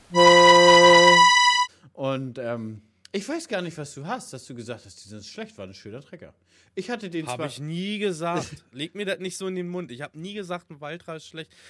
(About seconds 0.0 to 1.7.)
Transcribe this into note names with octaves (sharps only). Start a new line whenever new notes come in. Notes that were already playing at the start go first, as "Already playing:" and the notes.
F3 B5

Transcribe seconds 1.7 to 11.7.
Und ähm, Ich weiß gar nicht, was du hast, dass du gesagt hast, die sind schlecht, war ein schöner Trecker. Ich hatte den Habe ich nie gesagt. Leg mir das nicht so in den Mund. Ich habe nie gesagt, ein Valtra ist schlecht.